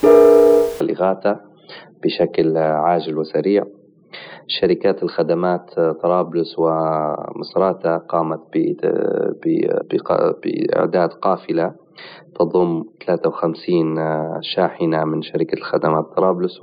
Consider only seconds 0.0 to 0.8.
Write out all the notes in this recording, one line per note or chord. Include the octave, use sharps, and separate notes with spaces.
D4 G#4 A#4 B4 E5